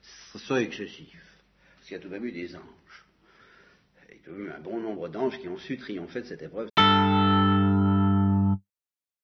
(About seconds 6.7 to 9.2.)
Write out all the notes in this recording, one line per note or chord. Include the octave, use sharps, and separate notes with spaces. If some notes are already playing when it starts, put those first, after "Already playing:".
G2 A4